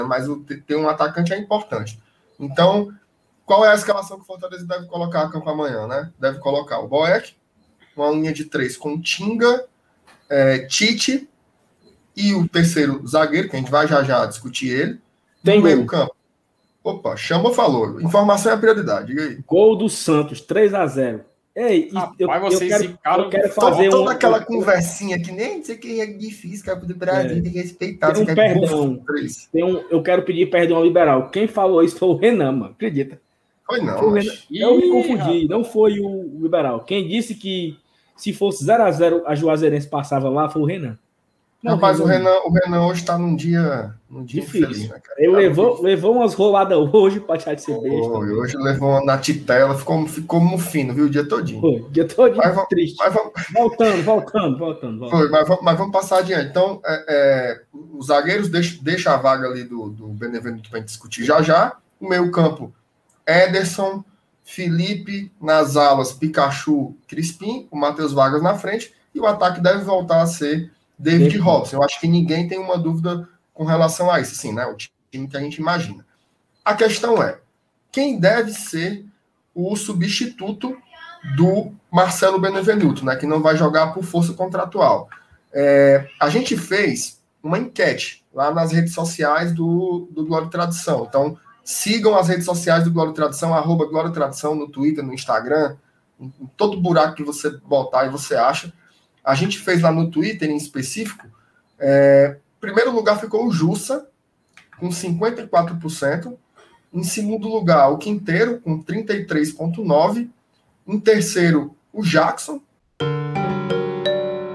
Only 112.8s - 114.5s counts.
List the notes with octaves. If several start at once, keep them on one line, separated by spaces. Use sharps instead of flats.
D3 A#4
G3 G5
F#3
G3
F#3 A#4
D5